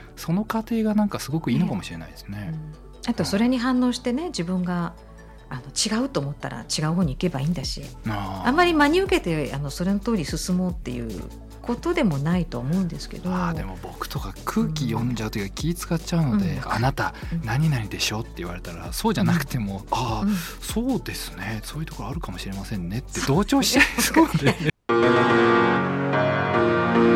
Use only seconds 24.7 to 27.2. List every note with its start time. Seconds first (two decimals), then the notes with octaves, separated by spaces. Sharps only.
24.89 F#2 A#2 C#3 F#3
25.02 B2
25.16 B2
25.30 A#2
26.13 G#2
26.54 F#2 A#2 F3 A#3 D#4
26.95 A#2